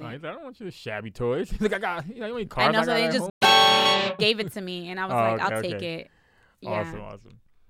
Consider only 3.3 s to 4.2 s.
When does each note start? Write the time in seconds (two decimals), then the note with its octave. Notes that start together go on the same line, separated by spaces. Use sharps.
3.43 G3 A4 C#5 G5 C#6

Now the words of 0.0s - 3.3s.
I don't want your shabby toys. He's like, I got, you know, I know, I so they just home?